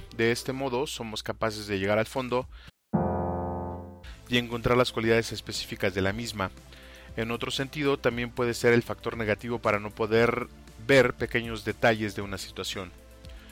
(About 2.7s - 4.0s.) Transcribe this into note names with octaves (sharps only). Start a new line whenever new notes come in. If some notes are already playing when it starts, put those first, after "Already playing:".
C2 F2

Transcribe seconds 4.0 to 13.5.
y encontrar las cualidades específicas de la misma. En otro sentido, también puede ser el factor negativo para no poder ver pequeños detalles de una situación.